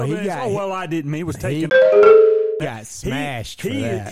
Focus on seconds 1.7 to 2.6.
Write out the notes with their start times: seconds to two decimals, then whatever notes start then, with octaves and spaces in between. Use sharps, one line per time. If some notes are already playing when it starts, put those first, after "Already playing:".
1.71 C5
1.82 D#5
1.92 G#4
2.03 A4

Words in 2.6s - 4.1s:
got out. He- got smashed for He that.